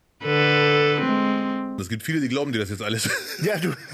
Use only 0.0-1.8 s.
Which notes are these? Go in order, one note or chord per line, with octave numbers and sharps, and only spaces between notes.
D3 A4 B4
G#3 C4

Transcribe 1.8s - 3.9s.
Es gibt viele, die glauben dir das jetzt alles. Ja, du,